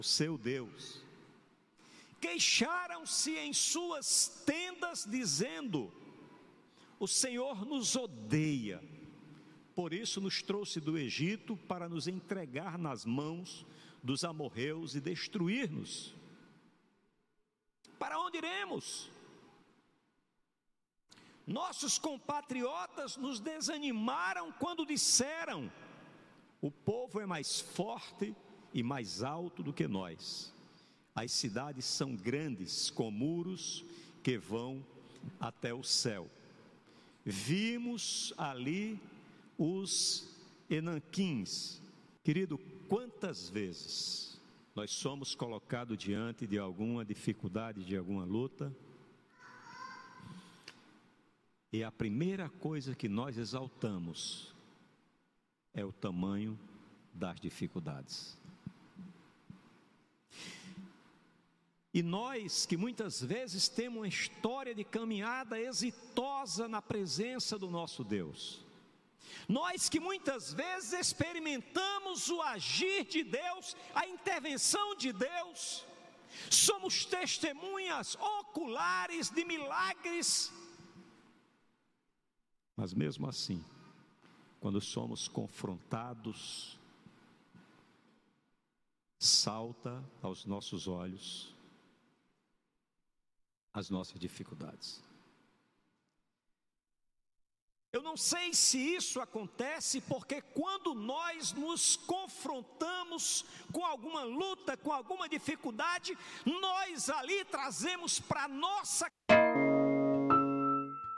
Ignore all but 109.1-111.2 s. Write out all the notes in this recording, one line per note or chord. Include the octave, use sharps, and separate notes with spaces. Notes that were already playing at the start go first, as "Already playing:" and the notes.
A#3 E4 F4 D#5 C7
C#3
E6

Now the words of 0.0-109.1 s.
seu Deus. Queixaram-se em suas tendas, dizendo: O Senhor nos odeia, por isso nos trouxe do Egito para nos entregar nas mãos dos amorreus e destruir-nos. Para onde iremos? Nossos compatriotas nos desanimaram quando disseram: o povo é mais forte e mais alto do que nós. As cidades são grandes, com muros que vão até o céu. Vimos ali os enanquins. Querido, quantas vezes nós somos colocados diante de alguma dificuldade, de alguma luta, e a primeira coisa que nós exaltamos é o tamanho das dificuldades. E nós que muitas vezes temos uma história de caminhada exitosa na presença do nosso Deus, nós que muitas vezes experimentamos o agir de Deus, a intervenção de Deus, somos testemunhas oculares de milagres mas mesmo assim, quando somos confrontados, salta aos nossos olhos as nossas dificuldades. Eu não sei se isso acontece porque quando nós nos confrontamos com alguma luta, com alguma dificuldade, nós ali trazemos para nossa